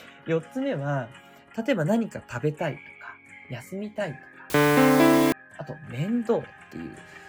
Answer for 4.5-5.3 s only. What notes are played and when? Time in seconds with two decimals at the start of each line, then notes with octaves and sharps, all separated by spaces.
4.54 D3
4.77 C4
5.00 E4